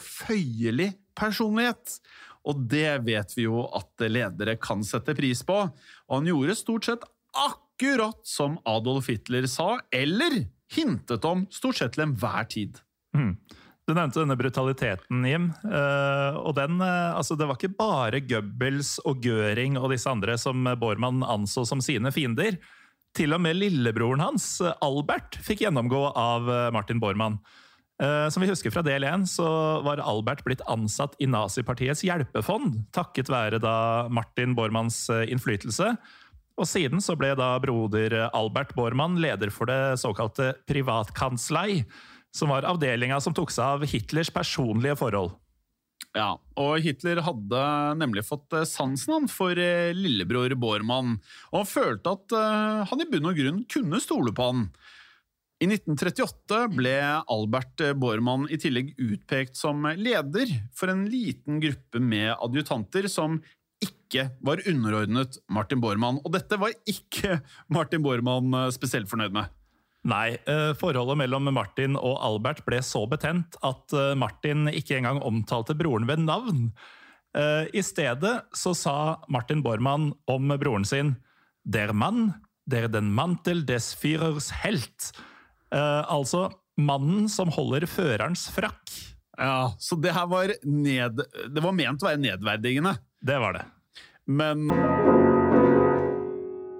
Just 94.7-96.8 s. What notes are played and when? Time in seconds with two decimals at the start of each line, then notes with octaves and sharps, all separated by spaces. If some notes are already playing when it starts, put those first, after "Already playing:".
Already playing: F#1 F2 F3 B3 F5
94.83 D#5
94.98 G#4
95.05 F#1 F2 F3 B3 F#4
95.29 F4
95.51 F#1 F2 F3 B3 F#4
95.75 G#4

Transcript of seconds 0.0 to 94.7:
føyelig personlighet. Og det vet vi jo at ledere kan sette pris på. Og han gjorde stort sett akkurat som Adolf Hitler sa, eller hintet om stort sett til enhver tid. Du nevnte denne brutaliteten, Jim. eh, og den, eh, altså Det var ikke bare Goebbels og Göring og disse andre som Bormann anså som sine fiender. Til og med lillebroren hans, eh, Albert, fikk gjennomgå av Martin Bormann. Som vi husker fra del 1, så var Albert blitt ansatt i nazipartiets hjelpefond, takket være da Martin Bormanns innflytelse. Og siden så ble da broder Albert Bormann leder for det såkalte privatkanslei, som var avdelinga som tok seg av Hitlers personlige forhold. Ja, og Hitler hadde nemlig fått eh, sansen for eh, lillebror Bormann, og han følte at eh, han i bunn og grunn kunne stole på han. I 1938 ble Albert Bormann i tillegg utpekt som leder for en liten gruppe med adjutanter som ikke var underordnet Martin Bormann, og dette var ikke Martin Bormann eh, spesielt fornøyd med. Nei, eh, forholdet mellom Martin og Albert ble så betent at eh, Martin ikke engang omtalte broren ved navn. I stedet så sa Martin Bormann om broren sin Der Mann, der den Mantel des Führers Helt. Altså mannen som holder førerens frakk. Ja, Så det her var, ned, det var ment å være nedverdigende. Det var det. Men